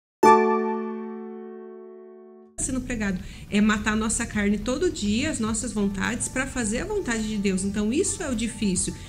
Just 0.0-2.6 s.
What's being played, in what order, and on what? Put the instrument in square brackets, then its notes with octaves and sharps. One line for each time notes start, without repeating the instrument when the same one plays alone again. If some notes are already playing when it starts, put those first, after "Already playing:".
[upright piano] A3 F#4 [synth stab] A5 D6